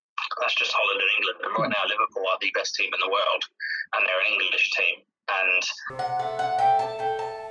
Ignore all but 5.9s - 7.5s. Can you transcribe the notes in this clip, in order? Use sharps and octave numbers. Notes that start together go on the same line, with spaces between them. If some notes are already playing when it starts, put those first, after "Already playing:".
Already playing: C3
F#5
A3 F#5
F#5
A3 G5
A5
A3 G5
A5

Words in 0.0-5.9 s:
that's just Holland and England. And right now, Liverpool are the best team in the world, and they're an English team, and